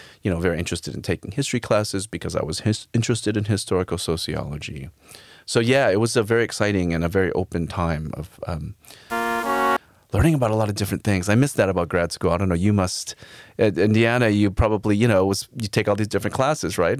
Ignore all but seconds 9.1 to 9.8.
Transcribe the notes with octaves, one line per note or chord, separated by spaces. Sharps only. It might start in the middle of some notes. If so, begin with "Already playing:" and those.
Already playing: A#3 F4
A#3 C#4 F#4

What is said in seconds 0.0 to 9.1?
you know, very interested in taking history classes because I was his- interested in historical sociology. So yeah, it was a very exciting and a very open time of um,